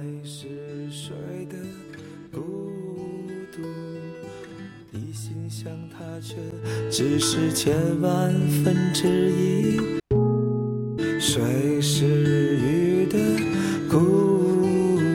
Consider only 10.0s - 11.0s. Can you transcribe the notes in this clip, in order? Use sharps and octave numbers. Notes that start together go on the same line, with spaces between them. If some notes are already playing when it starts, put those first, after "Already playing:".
B2 A3 G#4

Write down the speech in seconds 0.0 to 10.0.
是水的孤独，一心想他却只是千万分之一。